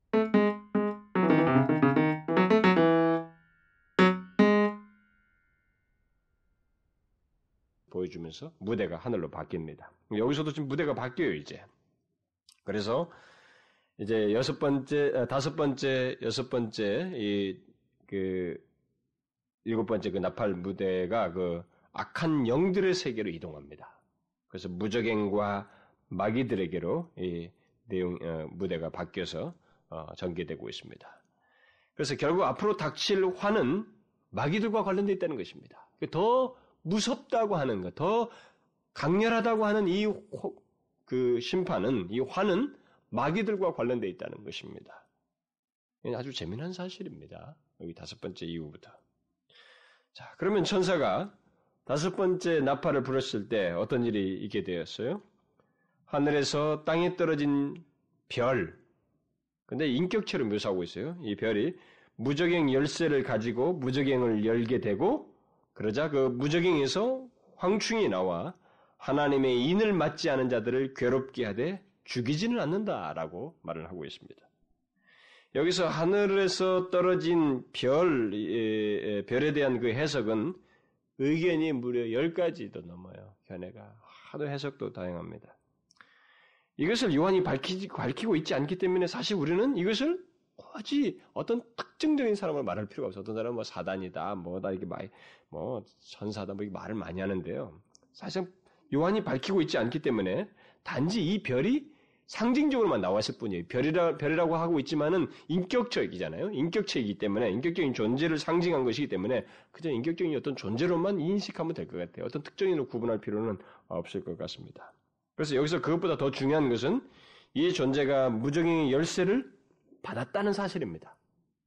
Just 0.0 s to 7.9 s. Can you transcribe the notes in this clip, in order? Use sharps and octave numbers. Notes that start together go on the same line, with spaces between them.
A3
G#3
G#3
F#3
E3
D#3
E3
C3
C#3
D#3
C#3
D#3
E3
F#3
A3
F#3
E3
F#3
G#3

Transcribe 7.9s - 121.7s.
보여주면서 무대가 하늘로 바뀝니다. 여기서도 지금 무대가 바뀌어요, 이제. 그래서 이제 여섯 번째, 아, 다섯 번째, 여섯 번째, 이, 그, 일곱 번째 그 나팔 무대가 그 악한 영들의 세계로 이동합니다. 그래서 무적행과 마귀들에게로 이 내용, 어, 무대가 바뀌어서 어, 전개되고 있습니다. 그래서 결국 앞으로 닥칠 화는 마귀들과 관련되어 있다는 것입니다. 더 무섭다고 하는 것, 더 강렬하다고 하는 이그 심판은, 이 화는 마귀들과 관련되어 있다는 것입니다. 아주 재미난 사실입니다. 여기 다섯 번째 이후부터. 자, 그러면 천사가 다섯 번째 나팔을 불었을 때 어떤 일이 있게 되었어요? 하늘에서 땅에 떨어진 별. 근데 인격체로 묘사하고 있어요. 이 별이 무적행 열쇠를 가지고 무적행을 열게 되고 그러자 그 무적행에서 황충이 나와 하나님의 인을 맞지 않은 자들을 괴롭게 하되 죽이지는 않는다라고 말을 하고 있습니다. 여기서 하늘에서 떨어진 별, 별에 대한 그 해석은 의견이 무려 10가지도 넘어요. 견해가. 하도 해석도 다양합니다. 이것을 요한이 밝히지, 밝히고 있지 않기 때문에 사실 우리는 이것을 굳이 어떤 특정적인 사람을 말할 필요가 없어. 어떤 사람은 뭐 사단이다, 뭐다, 이게 말, 뭐, 천사다, 뭐, 말을 많이 하는데요. 사실 요한이 밝히고 있지 않기 때문에 단지 이 별이 상징적으로만 나왔을 뿐이에요. 별이라, 별이라고 하고 있지만은 인격적이잖아요. 인격체이기 때문에, 인격적인 존재를 상징한 것이기 때문에 그저 인격적인 어떤 존재로만 인식하면 될것 같아요. 어떤 특정인으로 구분할 필요는 없을 것 같습니다. 그래서 여기서 그것보다 더 중요한 것은 이 존재가 무적행의 열쇠를 받았다는 사실입니다.